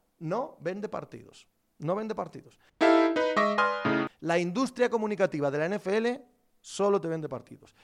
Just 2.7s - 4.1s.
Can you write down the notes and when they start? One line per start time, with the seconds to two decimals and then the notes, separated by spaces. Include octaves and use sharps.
2.81 D#4 E4 G4 A4 E5 F5
3.16 D#4 B4
3.36 G#3 D#5 E5 C#6 D6 A#6
3.58 B4 D5 G#5 C6 D#6 F6
3.85 A2 C#3 C#4 D#4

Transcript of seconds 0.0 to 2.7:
no vende partidos. No vende partidos.